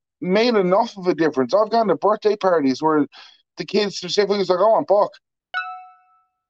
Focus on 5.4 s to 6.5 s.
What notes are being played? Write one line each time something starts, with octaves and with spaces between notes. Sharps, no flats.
F#5 E6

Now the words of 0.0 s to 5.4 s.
made enough of a difference. I've gone to birthday parties where the kids specifically was like, oh, I'm Buck.